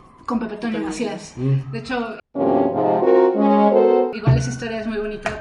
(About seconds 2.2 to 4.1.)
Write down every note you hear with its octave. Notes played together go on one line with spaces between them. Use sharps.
D2 G2 C3 F3 A#3 C#4
G#2 C3 F3
C4 F4 F#4 A#4
G#3 C#4
B3 F#4 A4 A#4 C5